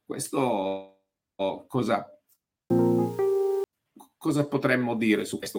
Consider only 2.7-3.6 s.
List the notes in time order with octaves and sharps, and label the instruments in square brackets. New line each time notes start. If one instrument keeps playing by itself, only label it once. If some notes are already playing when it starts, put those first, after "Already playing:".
Already playing: [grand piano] A#2 F3 C4
[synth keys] A#4
G#4
G4